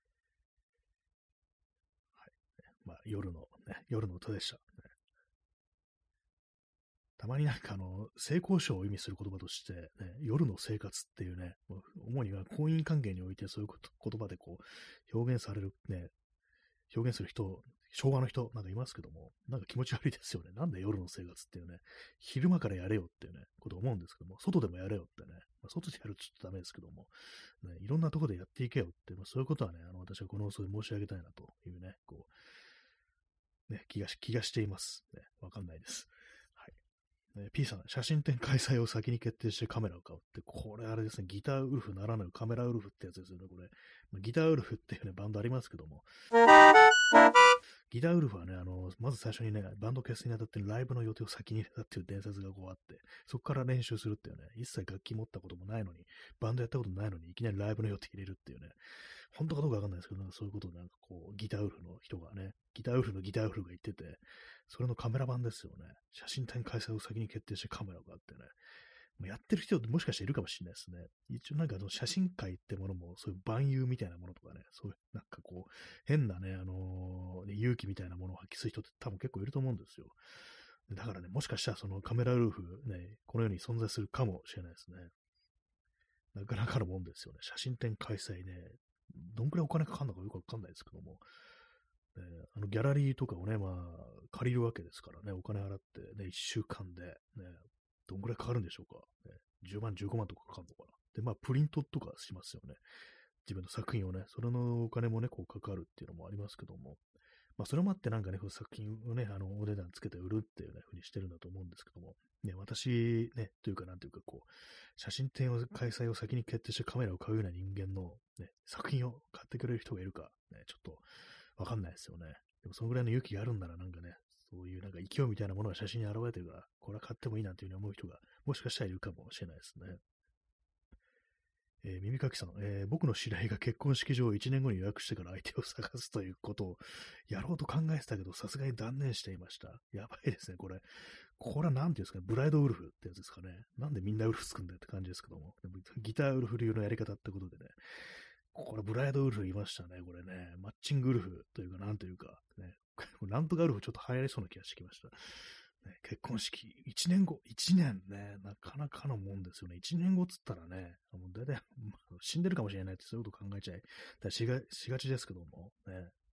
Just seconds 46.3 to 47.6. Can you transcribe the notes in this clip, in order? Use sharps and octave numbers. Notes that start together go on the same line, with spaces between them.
A#3 A#4
D#4 G4 A#5 B5
A4 F#5
F#6
A#3 D4 E4 A#4
B4 B5 D6 F6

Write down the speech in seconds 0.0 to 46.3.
はい。まあ、夜の、ね、夜の歌でした、ね。たまになんかあの、性交渉を意味する言葉として、ね、夜の生活っていうね、主には婚姻関係においてそういうこと言葉でこう、表現されるね、表現する人昭和の人なんかいますけども、なんか気持ち悪いですよね。なんで夜の生活っていうね、昼間からやれよっていうね、こと思うんですけども、外でもやれよってね、まあ、外でやるとちょっとダメですけども、ね、いろんなとこでやっていけよって、まあ、そういうことはね、あの、私はこの放送で申し上げたいなというね、こう、ね、気がし、気がしています。ね、わかんないです。え P さん、写真展開催を先に決定してカメラを買うって、これあれですね、ギターウルフならぬカメラウルフってやつですよね、これ。ギターウルフっていうね、バンドありますけども、